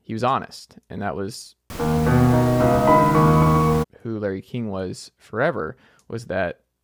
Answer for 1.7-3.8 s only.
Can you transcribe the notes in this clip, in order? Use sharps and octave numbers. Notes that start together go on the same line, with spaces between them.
D#2
B2
D#4
C#2
D#3 B5
D#2 C#6
D#2 C#6
A#3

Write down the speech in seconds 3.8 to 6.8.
who Larry King was forever. Was that